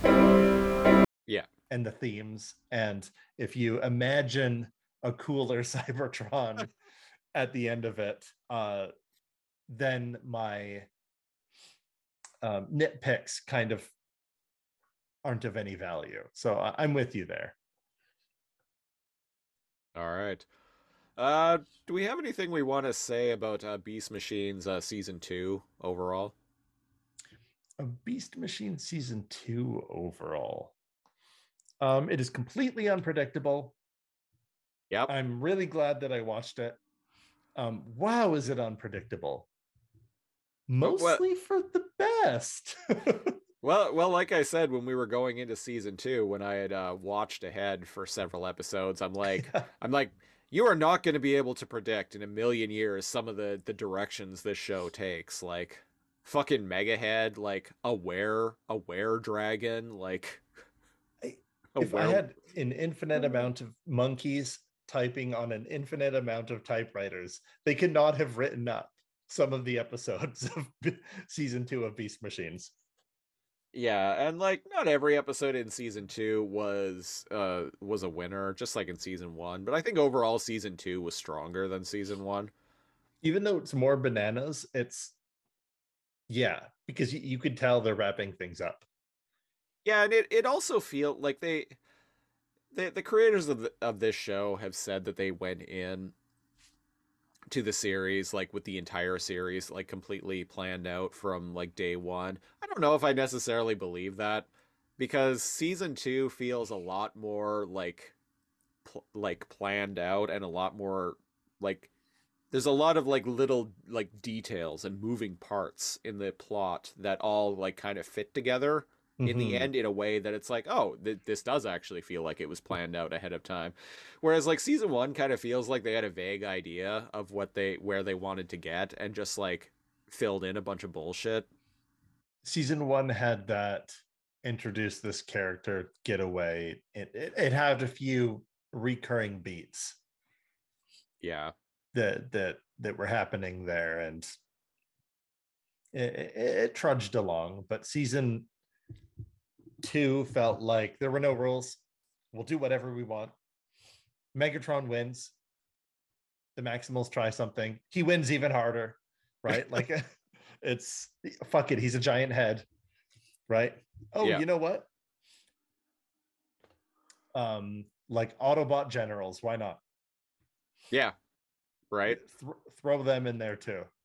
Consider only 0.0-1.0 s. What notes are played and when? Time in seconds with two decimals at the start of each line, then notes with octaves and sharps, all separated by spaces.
0.04 G3 C4 E4
0.85 G3 C4 E4